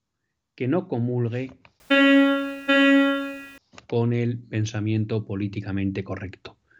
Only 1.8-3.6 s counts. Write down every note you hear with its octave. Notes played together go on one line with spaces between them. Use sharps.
C#4
C#4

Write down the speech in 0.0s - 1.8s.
que no comulgue